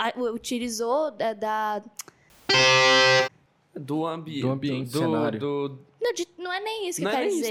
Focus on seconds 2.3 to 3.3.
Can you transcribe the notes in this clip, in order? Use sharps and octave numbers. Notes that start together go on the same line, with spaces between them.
G4 C5